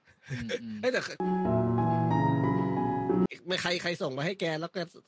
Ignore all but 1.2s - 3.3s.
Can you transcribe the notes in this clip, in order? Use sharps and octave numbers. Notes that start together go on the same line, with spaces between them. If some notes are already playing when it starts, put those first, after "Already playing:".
Already playing: F#3 G#5
A#2 E5
E3 G#5
C#3 A#5
F#3 B5
B2 G#5
F#3